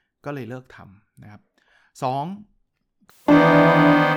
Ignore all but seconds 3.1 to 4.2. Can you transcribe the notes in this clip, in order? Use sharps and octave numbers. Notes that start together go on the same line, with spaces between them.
D#3 E3 B3 D4 C5